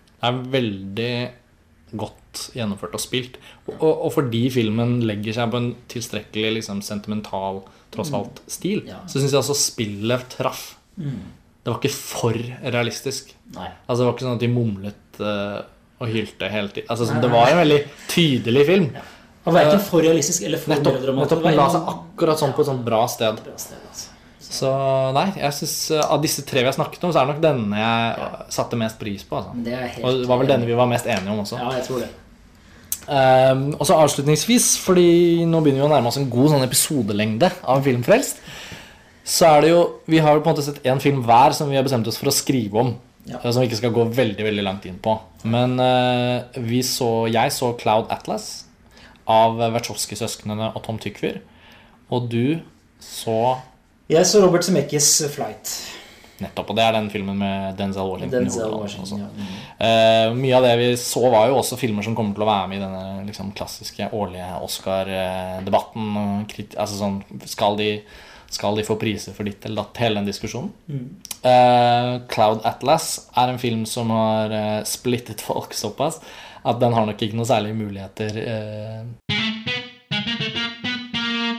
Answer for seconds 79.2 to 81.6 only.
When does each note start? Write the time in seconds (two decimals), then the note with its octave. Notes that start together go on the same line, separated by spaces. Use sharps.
79.30 G#3
79.38 A3
79.68 B3
80.12 G#3
80.27 A#3
80.41 A3
80.56 A#3
80.85 B3
81.15 A#3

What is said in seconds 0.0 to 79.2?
Det er veldig godt gjennomført og spilt. Og, og, og fordi filmen legger seg på en tilstrekkelig liksom, sentimental, tross alt, stil, Ja. så syns jeg altså spillet traff. Det var ikke for realistisk. Nei. Altså Det var ikke sånn at de mumlet uh, og hylte hele tiden. Altså, sånn, det var en veldig tydelig film. Og verken for realistisk eller for Nettopp, melodramatisk. nettopp var la seg akkurat sånn på et sånt bra sted. bra sted, altså. Så nei, jeg synes eh, av disse tre vi har snakket om, så er det nok denne jeg satte mest pris på. Altså. Det helt Og det var vel denne vi var mest enige om også. Ja, jeg tror det. Um, og så avslutningsvis, fordi nå begynner vi å nærme oss en god sånn episodelengde av Filmfrelst, så er det jo Vi har jo på en måte sett én film hver som vi har bestemt oss for å skrive om. Ja. eh, Som vi ikke skal gå veldig veldig langt inn på. Men uh, vi så, jeg så Cloud Atlas av Wachowski-søsknene og Tom Tykver. Og du så Jeg så Robert Zemeckis Flight. nettopp. Og det er den filmen med Denzel Washington. Denzel Washington, ja. Mm. Eh, mye av det vi så, var jo også filmer som kommer til å være med i denne liksom, klassiske årlige Oscar-debatten. Altså sånn skal de, skal de få priser for ditt eller datt? Hele den diskusjonen. Eh, Cloud Atlas er en film som har uh, splittet folk såpass at den har nok ikke noen særlige muligheter, eh,